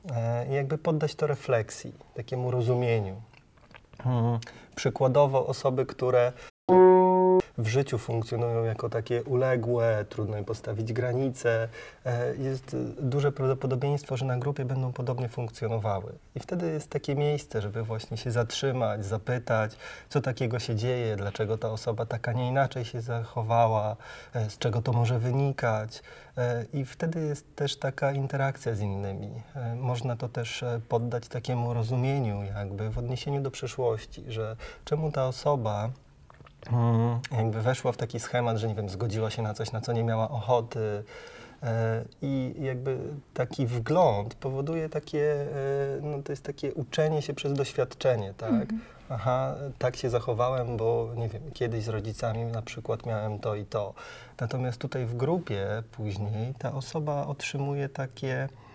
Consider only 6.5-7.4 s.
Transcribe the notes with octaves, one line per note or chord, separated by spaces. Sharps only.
F#3